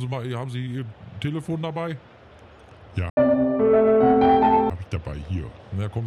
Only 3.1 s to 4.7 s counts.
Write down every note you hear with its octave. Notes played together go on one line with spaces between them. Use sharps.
C3 D5
A3
E5
C3 F#5
G5
A3 A5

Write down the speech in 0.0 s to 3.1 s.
Sie mal, haben Sie Ihr Telefon dabei? Ja,